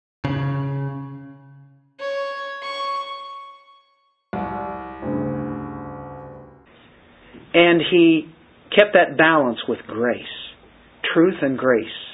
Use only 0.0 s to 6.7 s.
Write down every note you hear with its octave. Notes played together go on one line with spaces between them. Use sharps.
C#3
C#5
C#6
C2 D5
D2 G2 C#3